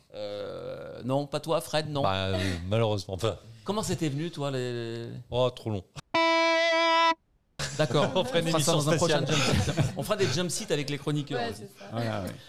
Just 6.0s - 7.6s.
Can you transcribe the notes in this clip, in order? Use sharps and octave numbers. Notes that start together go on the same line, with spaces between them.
E4